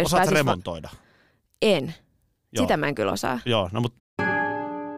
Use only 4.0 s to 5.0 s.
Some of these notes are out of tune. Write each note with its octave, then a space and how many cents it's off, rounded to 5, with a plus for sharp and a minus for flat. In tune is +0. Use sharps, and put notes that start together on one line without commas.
D4 +0 G#4 +0